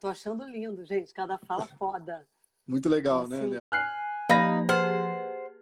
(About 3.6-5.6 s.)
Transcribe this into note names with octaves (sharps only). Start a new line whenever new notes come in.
G#5 F6 F#6 C7
F3 A#3 D#4 G4 F5 B5 A#6
G4 G#4 B4 C5 F#5 F6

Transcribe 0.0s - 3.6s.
Tô achando lindo, gente. Cada fala foda. Muito legal, assim, né, Nel?